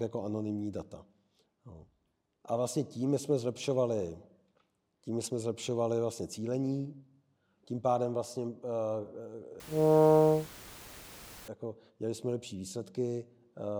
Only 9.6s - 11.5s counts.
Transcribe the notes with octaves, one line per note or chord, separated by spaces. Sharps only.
D#3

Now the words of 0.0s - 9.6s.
jako anonymní data. No. A vlastně tím jsme zlepšovali, tím jsme zlepšovali vlastně cílení, tím pádem vlastně eh,